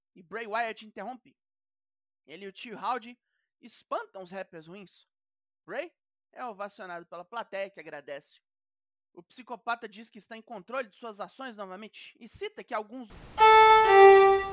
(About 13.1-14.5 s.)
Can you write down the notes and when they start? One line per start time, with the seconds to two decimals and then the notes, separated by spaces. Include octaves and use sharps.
13.39 A4
13.86 G4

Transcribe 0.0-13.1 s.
e Bray Wyatt interrompe. Ele e o tio Howdy espantam os rappers ruins. Bray é ovacionado pela plateia que agradece. O psicopata diz que está em controle de suas ações novamente e cita que alguns